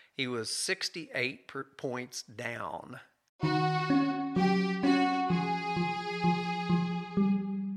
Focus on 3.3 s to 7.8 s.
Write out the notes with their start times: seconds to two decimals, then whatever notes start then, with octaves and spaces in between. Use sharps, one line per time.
3.43 D#3 F#4
3.90 C#4
4.36 F#3 G4
4.83 C#4 F#4
5.30 F3 G#4
5.77 F3
6.24 F3
6.70 F3
7.17 G3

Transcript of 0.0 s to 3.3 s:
He was 68 per points down.